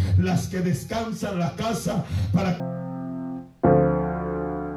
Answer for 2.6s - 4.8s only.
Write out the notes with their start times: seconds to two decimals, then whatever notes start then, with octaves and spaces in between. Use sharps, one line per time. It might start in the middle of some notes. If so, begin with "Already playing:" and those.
Already playing: C3 F3
3.63 D2 D3 F3 C4 F4